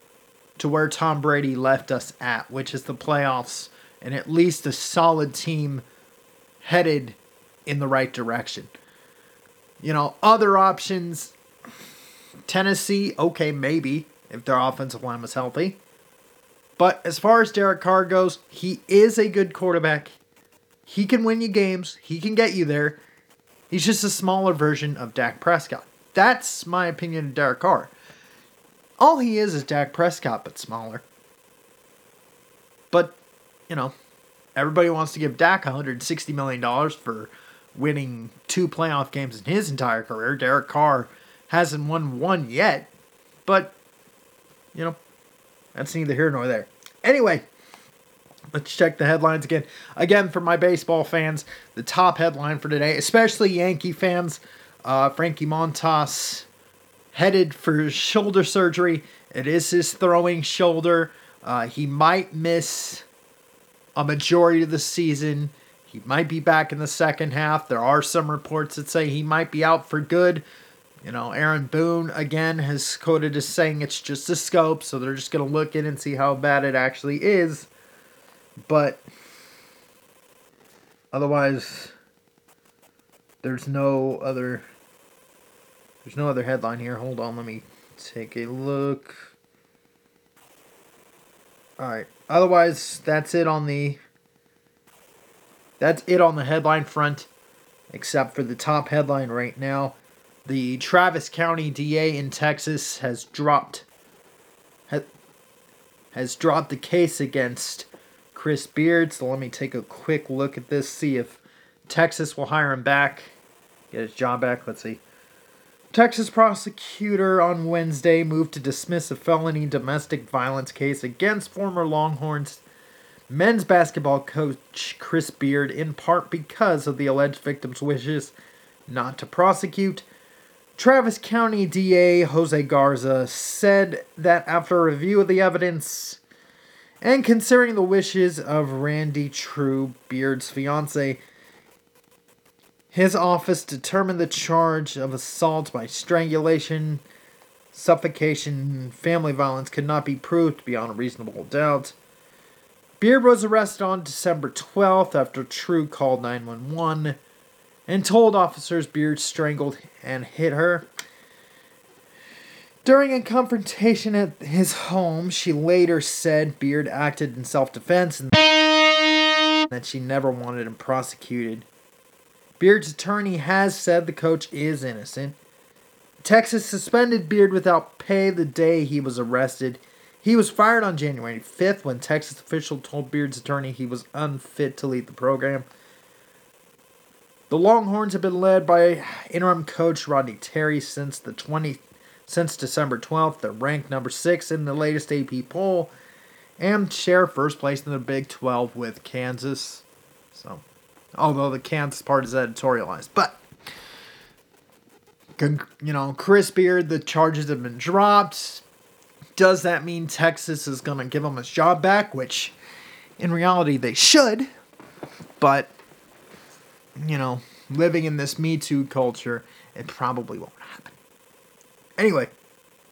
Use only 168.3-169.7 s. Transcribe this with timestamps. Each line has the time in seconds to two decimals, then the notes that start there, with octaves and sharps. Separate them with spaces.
168.34 D#4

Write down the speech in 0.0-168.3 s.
to where Tom Brady left us at, which is the playoffs and at least a solid team headed in the right direction. You know, other options Tennessee, okay, maybe if their offensive line was healthy. But as far as Derek Carr goes, he is a good quarterback. He can win you games, he can get you there. He's just a smaller version of Dak Prescott. That's my opinion of Derek Carr. All he is is Dak Prescott, but smaller. But, you know, everybody wants to give Dak $160 million for winning two playoff games in his entire career. Derek Carr hasn't won one yet, but, you know, that's neither here nor there. Anyway, let's check the headlines again. Again, for my baseball fans, the top headline for today, especially Yankee fans, uh, Frankie Montas headed for shoulder surgery. It is his throwing shoulder. Uh, he might miss a majority of the season. He might be back in the second half. There are some reports that say he might be out for good. You know, Aaron Boone again has quoted as saying it's just a scope, so they're just going to look in and see how bad it actually is. But otherwise, there's no other there's no other headline here. Hold on, let me take a look. All right. Otherwise, that's it on the that's it on the headline front except for the top headline right now. The Travis County DA in Texas has dropped has dropped the case against Chris Beard. So let me take a quick look at this, see if Texas will hire him back, get his job back. Let's see. Texas prosecutor on Wednesday moved to dismiss a felony domestic violence case against former Longhorns men's basketball coach Chris Beard in part because of the alleged victim's wishes not to prosecute. Travis County DA Jose Garza said that after a review of the evidence and considering the wishes of Randi Trew, Beard's fiance, his office determined the charge of assault by strangulation, suffocation, family violence could not be proved beyond a reasonable doubt. Beard was arrested on December 12th after True called 911 and told officers Beard strangled and hit her. During a confrontation at his home, she later said Beard acted in self defense and